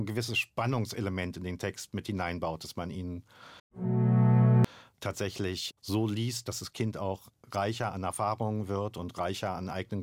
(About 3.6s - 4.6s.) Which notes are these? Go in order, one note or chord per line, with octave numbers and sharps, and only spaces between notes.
B2 F#3 A3